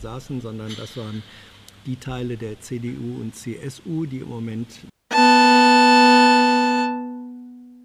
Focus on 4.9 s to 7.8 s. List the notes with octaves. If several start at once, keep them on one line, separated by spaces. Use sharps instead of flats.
B3 A5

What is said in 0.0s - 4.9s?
saßen, sondern das waren die Teile der CDU und CSU, die im Moment,